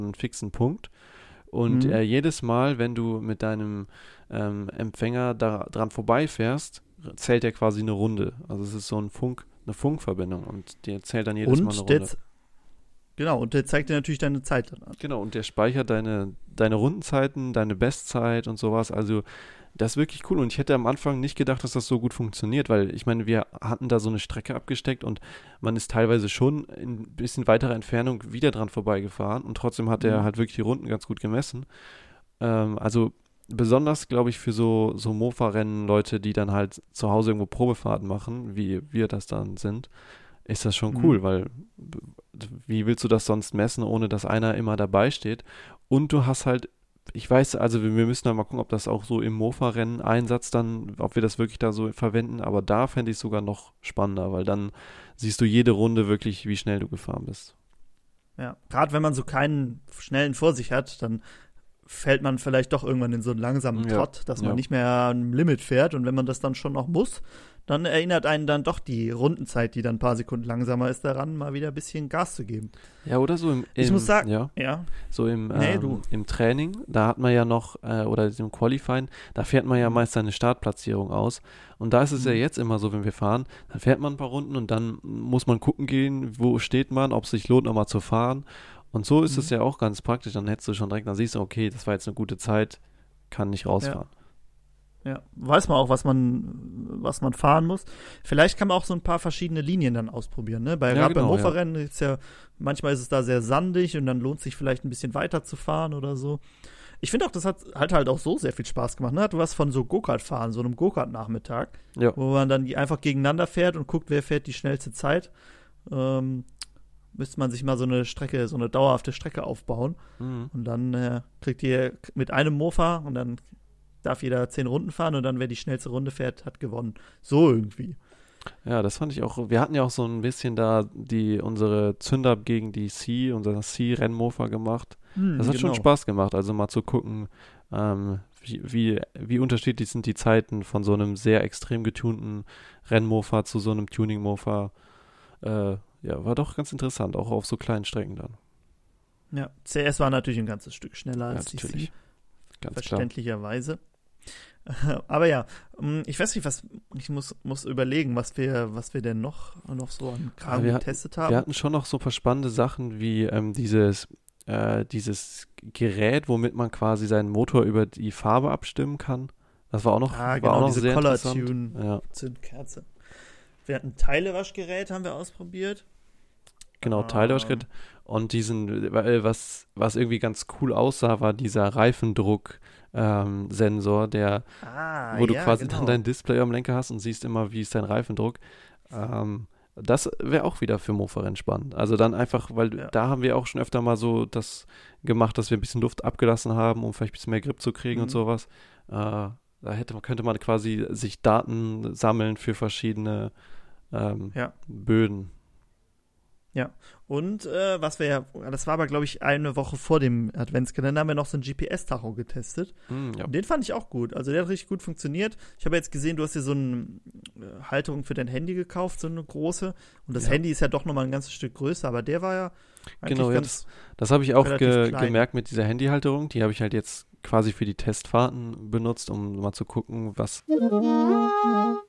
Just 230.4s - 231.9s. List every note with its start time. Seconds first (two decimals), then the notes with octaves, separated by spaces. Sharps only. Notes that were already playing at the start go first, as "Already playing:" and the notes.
230.49 D#4 D#5
230.55 A#4
230.59 A#3 C5
230.70 G#3 G#4
230.80 A#3 D#4
231.12 G#4
231.43 A#3
231.54 G#3
231.64 A#3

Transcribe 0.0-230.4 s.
einen fixen Punkt. Und Mhm. äh, jedes Mal, wenn du mit deinem ähm, Empfänger da, dran vorbeifährst, zählt er quasi eine Runde. Also es ist so ein Funk, eine Funkverbindung und der zählt dann jedes Mal eine Und Runde. genau, und der zeigt dir natürlich deine Zeit dann an. Genau, und der speichert deine, deine Rundenzeiten, deine Bestzeit und sowas. Also das ist wirklich cool. Und ich hätte am Anfang nicht gedacht, dass das so gut funktioniert, weil ich meine, wir hatten da so eine Strecke abgesteckt und man ist teilweise schon in ein bisschen weiterer Entfernung wieder dran vorbeigefahren und trotzdem hat er Mhm. halt wirklich die Runden ganz gut gemessen. Ähm, also besonders, glaube ich, für so, so Mofa-Rennen, Leute, die dann halt zu Hause irgendwo Probefahrten machen, wie wir das dann sind, ist das schon Mhm. cool, weil wie willst du das sonst messen, ohne dass einer immer dabei steht? Und du hast halt, ich weiß, also wir, müssen da mal gucken, ob das auch so im Mofa-Rennen Einsatz dann, ob wir das wirklich da so verwenden, aber da fände ich es sogar noch spannender, weil dann siehst du jede Runde wirklich, wie schnell du gefahren bist. Ja, gerade wenn man so keinen schnellen vor sich hat, dann fällt man vielleicht doch irgendwann in so einen langsamen Ja, Trott, dass man ja. nicht mehr am Limit fährt. Und wenn man das dann schon noch muss, dann erinnert einen dann doch die Rundenzeit, die dann ein paar Sekunden langsamer ist, daran, mal wieder ein bisschen Gas zu geben. Ja, oder so im, im Ich muss sagen- ja, Ja, so im, Nee, ähm, du. im Training, da hat man ja noch, äh, oder im Qualifying, da fährt man ja meist seine Startplatzierung aus. Und da ist es ja Mhm. jetzt immer so, wenn wir fahren, dann fährt man ein paar Runden und dann muss man gucken gehen, wo steht man, ob es sich lohnt, nochmal zu fahren. Und so ist es Mhm. ja auch ganz praktisch. Dann hättest du schon direkt, dann siehst du, okay, das war jetzt eine gute Zeit, kann nicht rausfahren. ja. Weiß man auch, was man, was man fahren muss. Vielleicht kann man auch so ein paar verschiedene Linien dann ausprobieren, ne? Bei, Ja, genau, beim Mofa-Rennen ist ja, manchmal ist es da sehr sandig und dann lohnt sich vielleicht ein bisschen weiter zu fahren oder so. Ich finde auch, das hat halt halt auch so sehr viel Spaß gemacht. Ne? Hat was von so Go-Kart fahren, so einem Go-Kart-Nachmittag, Ja. wo man dann einfach gegeneinander fährt und guckt, wer fährt die schnellste Zeit. Ähm, müsste man sich mal so eine Strecke, so eine dauerhafte Strecke aufbauen. Mhm. Und dann äh, kriegt ihr mit einem Mofa und dann darf jeder zehn Runden fahren und dann wer die schnellste Runde fährt, hat gewonnen. So irgendwie. Ja, das fand ich auch. Wir hatten ja auch so ein bisschen da die unsere Zünder gegen die C, unser C-Rennmofa gemacht. Hm, Das hat genau. schon Spaß gemacht, also mal zu gucken, ähm, wie, wie, wie unterschiedlich sind die Zeiten von so einem sehr extrem getunten Rennmofa zu so einem Tuning-Mofa. Äh, ja, war doch ganz interessant, auch auf so kleinen Strecken dann. Ja, CS war natürlich ein ganzes Stück schneller Ja, als die natürlich. C, Ganz klar. verständlicherweise. Aber ja, ähm, ich weiß nicht, was ich muss, muss überlegen, was wir, was wir denn noch, noch so an Kram wir hatten- getestet haben. Wir hatten schon noch so ein paar spannende Sachen wie ähm, dieses, äh, dieses Gerät, womit man quasi seinen Motor über die Farbe abstimmen kann. Das war auch noch, Ah, war genau, auch noch diese sehr Color. Tune Ja, Zündkerze. Wir hatten Teilewaschgerät, haben wir ausprobiert. Genau, Ah. Teilerschritt. Und diesen, weil was, was irgendwie ganz cool aussah, war dieser Reifendruck-Sensor, der Ah, wo du ja, quasi genau. dann dein Display am Lenker hast und siehst immer, wie ist dein Reifendruck. Ähm, das wäre auch wieder für Mofa-Rennen spannend. Also dann einfach, weil Ja. da haben wir auch schon öfter mal so das gemacht, dass wir ein bisschen Luft abgelassen haben, um vielleicht ein bisschen mehr Grip zu kriegen und Mhm. sowas. Äh, da hätte, könnte man quasi sich Daten sammeln für verschiedene ähm, Ja. Böden. Und äh, was wir ja, das war aber, glaube ich, eine Woche vor dem Adventskalender, haben wir noch so ein GPS-Tacho getestet. Hm, ja. Den fand ich auch gut. Also der hat richtig gut funktioniert. Ich habe jetzt gesehen, du hast dir so eine äh, Halterung für dein Handy gekauft, so eine große. Und das Ja. Handy ist ja doch nochmal ein ganzes Stück größer, aber der war ja Genau, ja, ganz. Das habe ich auch ge klein. gemerkt mit dieser Handyhalterung. Die habe ich halt jetzt quasi für die Testfahrten benutzt, um mal zu gucken, was